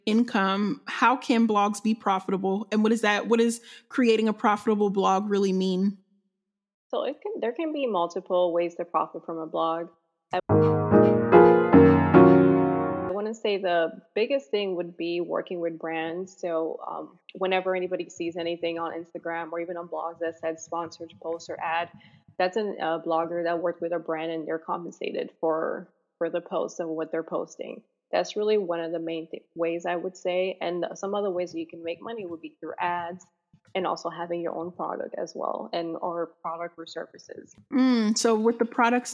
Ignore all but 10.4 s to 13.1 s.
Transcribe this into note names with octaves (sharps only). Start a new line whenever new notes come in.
G#2 D#3 A#3
A#2 G#3 D#4
F3 A#3 F4 G#4 B4
F#2 D#3 A#3
D#3 F#3 C#4 F4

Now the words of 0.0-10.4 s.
income. How can blogs be profitable? And what is that? What does creating a profitable blog really mean? So it can there can be multiple ways to profit from a blog. I